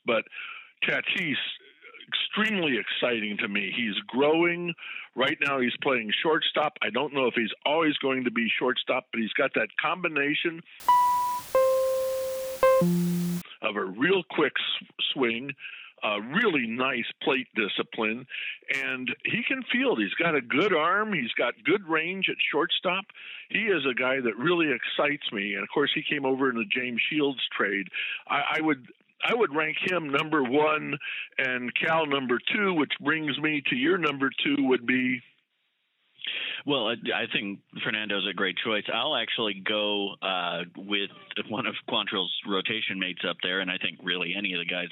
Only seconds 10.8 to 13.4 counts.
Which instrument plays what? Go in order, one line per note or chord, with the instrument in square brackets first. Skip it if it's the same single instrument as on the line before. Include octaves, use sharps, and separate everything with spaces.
[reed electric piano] B5
C5
C5
F3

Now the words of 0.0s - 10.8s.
But Tatis, extremely exciting to me. He's growing. Right now, he's playing shortstop. I don't know if he's always going to be shortstop, but he's got that combination